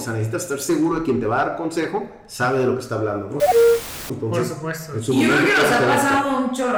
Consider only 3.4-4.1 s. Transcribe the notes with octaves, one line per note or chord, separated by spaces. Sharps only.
D5
F#5
A#4